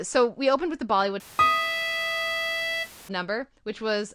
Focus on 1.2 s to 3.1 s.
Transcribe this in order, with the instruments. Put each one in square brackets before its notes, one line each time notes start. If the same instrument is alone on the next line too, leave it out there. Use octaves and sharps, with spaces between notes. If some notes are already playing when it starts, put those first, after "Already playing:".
[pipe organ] E5 [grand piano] D#6